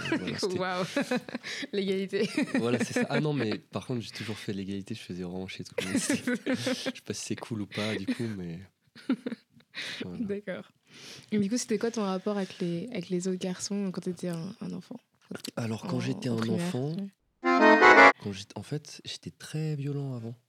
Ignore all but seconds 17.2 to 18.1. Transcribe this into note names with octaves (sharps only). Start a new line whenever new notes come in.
C4 F4
A3 D#4 D#5
F#4 G#4 A4 B4 C5 F#5
C#4 A#4 B4 D5 E5 F5